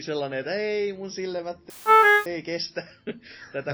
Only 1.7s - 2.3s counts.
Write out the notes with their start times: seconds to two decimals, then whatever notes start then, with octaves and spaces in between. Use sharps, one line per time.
1.87 A4
2.03 G#4